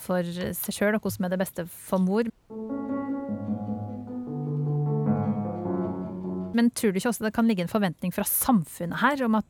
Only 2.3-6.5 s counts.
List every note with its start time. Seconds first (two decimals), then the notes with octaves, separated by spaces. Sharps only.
2.50 A3
2.69 C#4
2.89 C#4
3.09 C#4
3.28 G#2
3.48 G#2
3.68 G#2
3.87 B3
4.07 B3
4.27 D3
4.47 D3
4.66 D3
4.86 A3
5.06 G#2
5.26 G#2
5.45 F3
5.65 F#2
5.85 F#2
6.04 F#2
6.24 F#2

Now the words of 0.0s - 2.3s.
for seg sjøl, og hva som er det beste for mor.